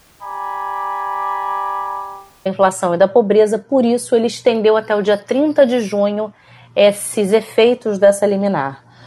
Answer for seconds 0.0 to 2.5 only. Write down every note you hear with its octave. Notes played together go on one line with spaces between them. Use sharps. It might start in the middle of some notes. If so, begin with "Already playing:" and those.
G4 D5 G#5 A#5 B5